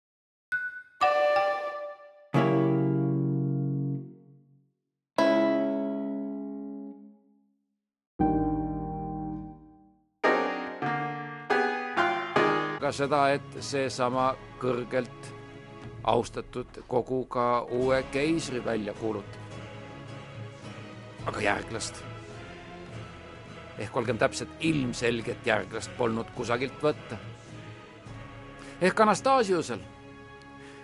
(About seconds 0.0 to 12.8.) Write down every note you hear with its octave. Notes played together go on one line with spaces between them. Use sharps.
F#6
D5 F#5 D6
G5
C#3 F#3 A#3 E4 G4 C#5
G#3 C#4 E4
A1 D#2 D#3 G3 D4 G5
F#3 C4 D4 D#4 G#4 A#4
D3 A#3
B3 G4 G#4 B4
G#1 F4 F5 G5 C6 F#6
D#3 G#3 F4 G#4 D5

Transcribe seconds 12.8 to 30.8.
ka seda, et seesama kõrgelt austatud kogu ka uue keisri välja kuulutab. aga järglast ehk olgem täpsed, ilmselget järglast polnud kusagilt võtta. ehk Anastasiusel